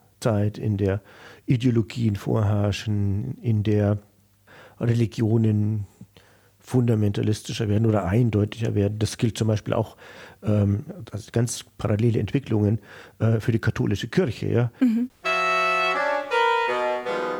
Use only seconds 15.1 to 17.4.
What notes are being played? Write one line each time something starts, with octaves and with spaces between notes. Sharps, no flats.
F3 F#4 E5
C#4 D4
A#4 B4
B2
B2 D#3 F3 G3 G#3 B3